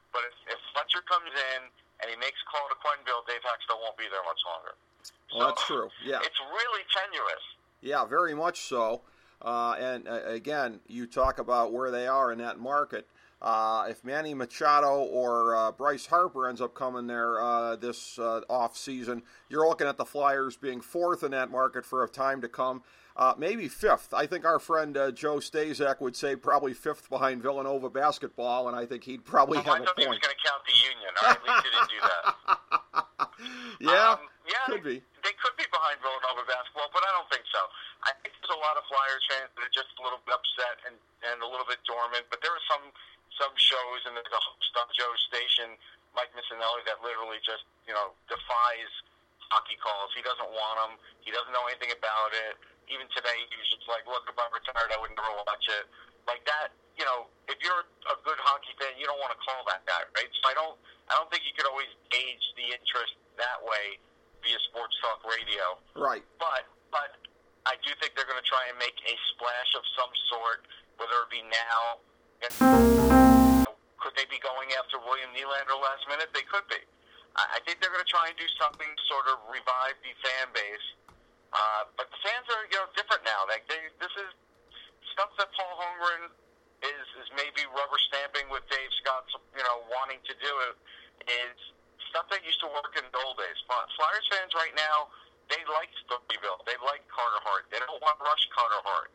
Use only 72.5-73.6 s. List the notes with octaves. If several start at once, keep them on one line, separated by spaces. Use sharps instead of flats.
C4
C2 A#3
C2
C4
A#2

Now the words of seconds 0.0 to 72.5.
But if, if Fletcher comes in and he makes a call to Quenneville, Dave Hakstol won't be there much longer. Well, that's true. Yeah, it's really tenuous. Yeah, very much so. Uh, and uh, again, you talk about where they are in that market. Uh, if Manny Machado or uh, Bryce Harper ends up coming there uh, this uh, off season, you're looking at the Flyers being fourth in that market for a time to come. Uh, maybe fifth. I think our friend uh, Joe Stazak would say probably fifth behind Villanova basketball, and I think he'd probably well, have I a point. I he was going to count the Union. Or at least he didn't do that. yeah, um, yeah, could be. They could be behind Villanova basketball, but I don't think so. I think there's a lot of Flyers fans that are just a little bit upset and, and a little bit dormant, but there are some some shows and there's a host on Joe's station, Mike Missanelli, that literally just you know defies hockey calls. He doesn't want them. He doesn't know anything about it. Even today, he was just like, "Look, if I'm retired, I would never watch it." Like that, you know. If you're a good hockey fan, you don't want to call that guy, right? So I don't. I don't think you could always gauge the interest that way via sports talk radio. Right. But but I do think they're going to try and make a splash of some sort, whether it be now,